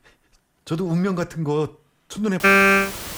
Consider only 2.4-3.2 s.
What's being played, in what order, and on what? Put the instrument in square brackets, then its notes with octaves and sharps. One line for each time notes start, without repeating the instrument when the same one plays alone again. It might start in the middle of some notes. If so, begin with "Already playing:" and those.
[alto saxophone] G3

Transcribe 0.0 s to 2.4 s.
저도 운명 같은 거 첫눈에